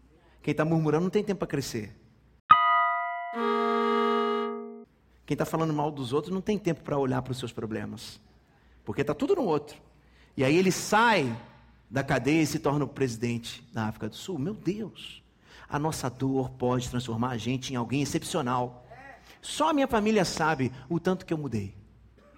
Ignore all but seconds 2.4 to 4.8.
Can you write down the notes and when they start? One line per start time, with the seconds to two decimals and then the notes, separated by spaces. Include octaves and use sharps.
2.51 F5 B5 D#6
3.34 A#3 G#4